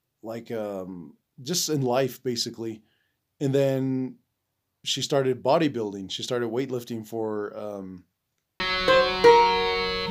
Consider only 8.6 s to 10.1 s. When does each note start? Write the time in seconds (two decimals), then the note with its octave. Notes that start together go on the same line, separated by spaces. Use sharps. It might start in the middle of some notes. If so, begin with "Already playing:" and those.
Already playing: F#3
8.88 C5
9.24 A#4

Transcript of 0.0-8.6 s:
like, um, just in life, basically. And then she started bodybuilding. She started weightlifting for, um,